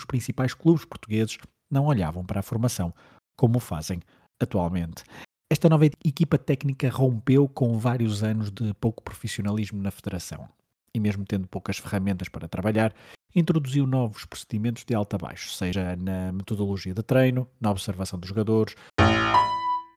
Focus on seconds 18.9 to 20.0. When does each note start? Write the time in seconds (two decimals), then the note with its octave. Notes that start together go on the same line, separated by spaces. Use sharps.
18.98 A1
19.34 B5